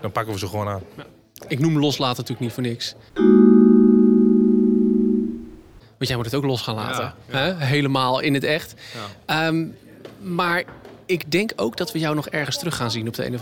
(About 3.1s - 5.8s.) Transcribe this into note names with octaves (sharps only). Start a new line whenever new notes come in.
G#3 A#3 D#4 E4 F#4 G4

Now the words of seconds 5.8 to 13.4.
Want jij moet het ook los gaan laten. Hè? Helemaal in het echt. Um, maar ik denk ook dat we jou nog ergens terug gaan zien op de een of